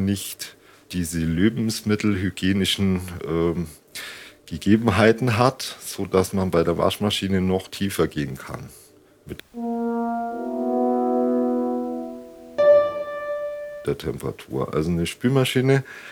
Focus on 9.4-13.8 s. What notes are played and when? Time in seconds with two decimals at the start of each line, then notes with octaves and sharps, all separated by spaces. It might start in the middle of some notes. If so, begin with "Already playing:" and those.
9.57 A#3
10.32 B3 E4 F#4
12.58 D5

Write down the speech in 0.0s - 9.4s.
nicht diese lebensmittelhygienischen ähm, Gegebenheiten hat, so dass man bei der Waschmaschine noch tiefer gehen kann mit